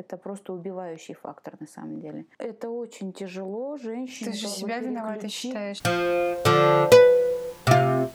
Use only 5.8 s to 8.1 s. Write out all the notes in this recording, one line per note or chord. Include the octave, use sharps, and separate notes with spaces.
F3
D3 F3
B4
C3 F4